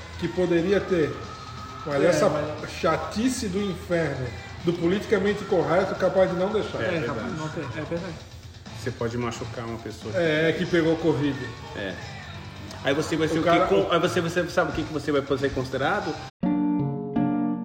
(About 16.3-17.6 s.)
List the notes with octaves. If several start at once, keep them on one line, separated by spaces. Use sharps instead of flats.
F#3 A#3 D4
C#3
F#3 A#3 D4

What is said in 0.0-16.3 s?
que poderia ter. Mas É, essa mas- chatice do inferno, do politicamente correto, capaz de não deixar. é, É, capaz, não é verdade. Você pode machucar uma pessoa. que pegou Covid. É. Aí você vai ser O o, cara- que? Aí você, você sabe o que, que você vai ser considerado?